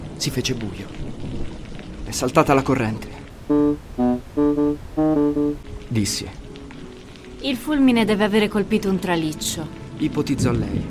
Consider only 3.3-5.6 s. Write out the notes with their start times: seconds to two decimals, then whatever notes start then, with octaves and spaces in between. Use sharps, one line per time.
3.49 D3
3.98 B2
4.37 D3
4.57 D3
4.97 D#3
5.15 D3
5.36 D3